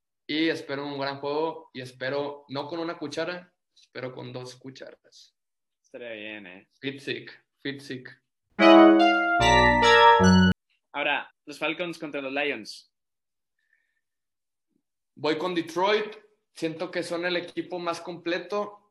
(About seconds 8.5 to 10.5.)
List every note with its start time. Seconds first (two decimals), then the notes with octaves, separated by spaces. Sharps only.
8.58 G#3 E4 C#5 D#5 F#5
8.99 F5
9.39 B1 D5 A5 A#5 B6
9.82 A#4 D5 A5 A#5 E6 G#6
10.19 F#2 F#6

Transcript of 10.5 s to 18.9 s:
Ahora, los Falcons contra los Lions. Voy con Detroit. Siento que son el equipo más completo.